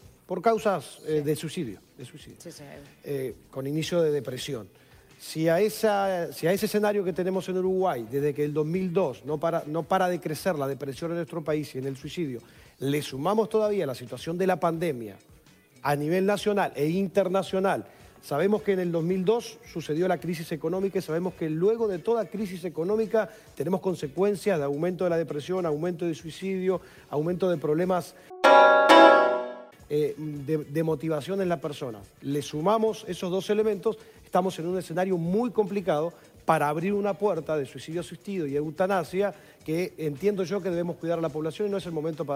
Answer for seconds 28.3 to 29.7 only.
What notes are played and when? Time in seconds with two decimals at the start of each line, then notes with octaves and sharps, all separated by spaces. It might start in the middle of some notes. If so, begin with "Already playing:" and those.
Already playing: F#4
28.44 B2 G3 C#4
28.89 B2 G3 C#4 E4